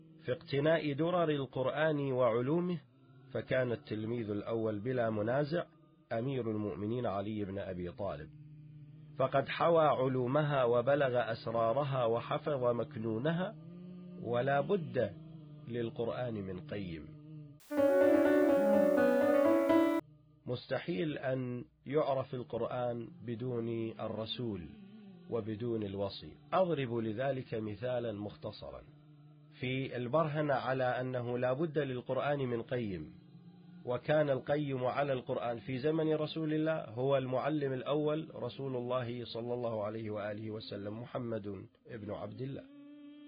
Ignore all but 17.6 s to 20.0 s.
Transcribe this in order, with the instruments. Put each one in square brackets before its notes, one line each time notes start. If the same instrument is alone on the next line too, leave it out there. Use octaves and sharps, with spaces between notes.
[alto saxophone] D4
[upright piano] C#4
[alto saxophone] F#4
[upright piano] D4
[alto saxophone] E4
[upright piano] C#4
[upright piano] D4 [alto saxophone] F#4
[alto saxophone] E4
[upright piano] C#4
[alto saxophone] F#3
G#3
[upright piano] D4
[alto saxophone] F#3
[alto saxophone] B3 [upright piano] C#4
[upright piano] D4
[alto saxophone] B3
C#4
[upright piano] E4
[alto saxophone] D4 [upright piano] E4